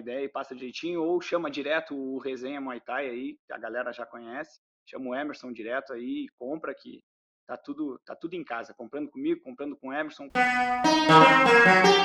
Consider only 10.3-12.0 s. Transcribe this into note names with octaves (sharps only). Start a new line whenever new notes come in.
B3
D#4
D#3
C4
A#3
F#3
G4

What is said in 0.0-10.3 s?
ideia e passa direitinho, ou chama direto o Resenha Muay Thai aí, que a galera já conhece. Chama o Emerson direto aí, compra que tá tudo, tá tudo em casa, comprando comigo, comprando com o Emerson,